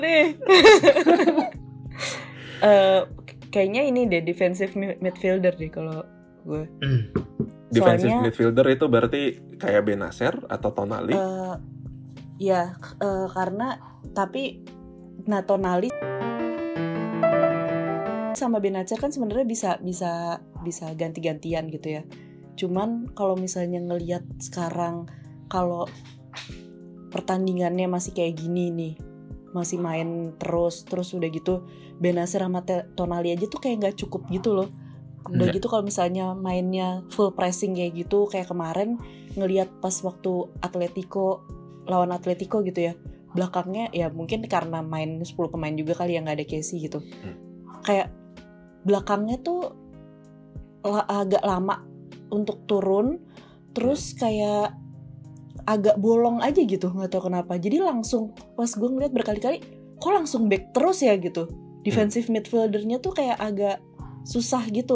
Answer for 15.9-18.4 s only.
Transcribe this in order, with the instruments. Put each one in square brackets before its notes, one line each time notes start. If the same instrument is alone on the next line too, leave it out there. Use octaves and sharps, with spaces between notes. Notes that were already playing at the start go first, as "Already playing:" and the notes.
Already playing: [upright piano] D5
[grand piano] C3
A#3
E4
E4
E3
A3
E3
[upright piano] E5
[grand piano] E3 [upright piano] D5
[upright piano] E5
[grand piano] E3
E3
G4
A3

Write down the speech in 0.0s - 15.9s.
nih. Eh, kayaknya ini deh defensive mi- midfielder deh kalau gue. Defensive Soalnya- midfielder itu berarti kayak Benacer atau Tonali? Eh, ya eh, karena tapi nah Tonali